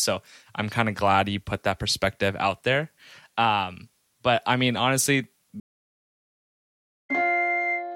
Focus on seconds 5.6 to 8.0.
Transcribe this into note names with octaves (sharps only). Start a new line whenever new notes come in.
C#4 F4 C7